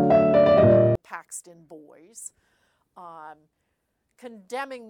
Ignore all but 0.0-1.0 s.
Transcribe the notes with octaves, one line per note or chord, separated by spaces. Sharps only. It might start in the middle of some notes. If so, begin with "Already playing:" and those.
Already playing: D3 F#3 A3 F5
E5
D5
D5
A#2 G3 D#5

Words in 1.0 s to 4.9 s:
Paxton Boys, um, condemning